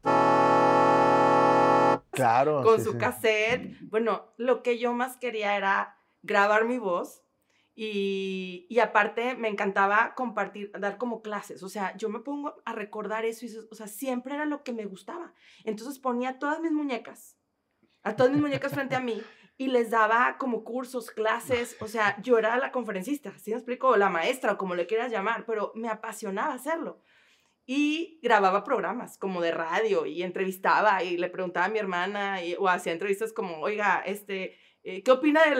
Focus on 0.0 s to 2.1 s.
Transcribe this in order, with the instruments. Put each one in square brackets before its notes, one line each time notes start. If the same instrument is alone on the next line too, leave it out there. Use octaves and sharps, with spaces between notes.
[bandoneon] B2 E3 C#4 A4